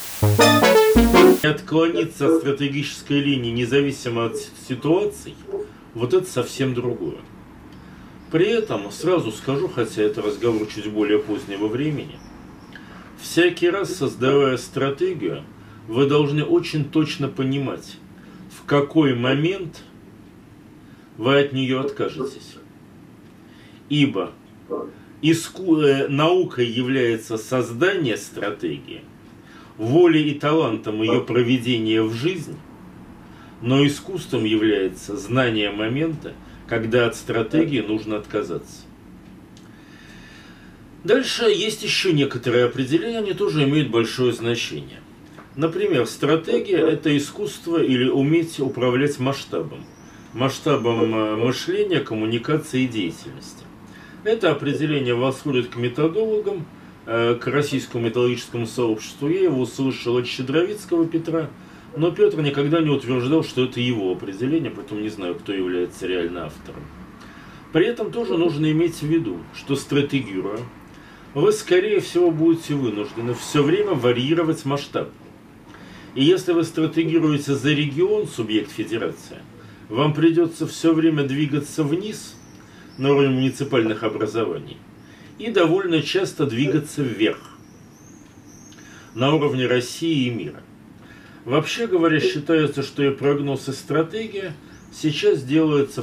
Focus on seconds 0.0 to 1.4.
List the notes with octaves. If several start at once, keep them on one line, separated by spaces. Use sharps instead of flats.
G#2
A2 A#3 D4 D#5 D#6 A6
F#3 A3 A4 B4 C#5
A4
A1 A#3
F#3 A#3 C4 D4 F4 F#4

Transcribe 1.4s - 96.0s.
отклониться от стратегической линии, независимо от ситуаций, вот это совсем другое. При этом сразу скажу, хотя это разговор чуть более позднего времени, всякий раз создавая стратегию, вы должны очень точно понимать, в какой момент вы от нее откажетесь. Ибо иску... Э, наукой является создание стратегии, волей и талантом ее проведения в жизнь, но искусством является знание момента, когда от стратегии нужно отказаться. Дальше есть еще некоторые определения, они тоже имеют большое значение. Например, стратегия– это искусство или уметь управлять масштабом. Масштабом э, мышления, коммуникации и деятельности. Это определение восходит к методологам, э, к российскому методологическому сообществу. Я его услышал от Щедровицкого Петра, но Петр никогда не утверждал, что это его определение, поэтому не знаю, кто является реально автором. При этом тоже нужно иметь в виду, что стратегируя, вы, скорее всего, будете вынуждены все время варьировать масштаб. И если вы стратегируете за регион, субъект федерации, вам придется все время двигаться вниз на уровень муниципальных образований и довольно часто двигаться вверх на уровне России и мира. Вообще говоря, считается, что и прогноз, и стратегия сейчас делаются